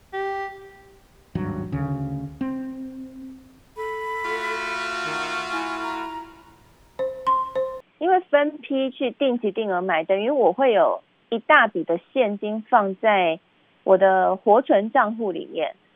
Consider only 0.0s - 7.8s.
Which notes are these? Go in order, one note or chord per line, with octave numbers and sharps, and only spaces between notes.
G4
D#1 G#1 G2 F#3
D2 C#3
C4
A4 B5
A3 F4 F#4
D#3
E4 G#5
A#5
C5
C6
C5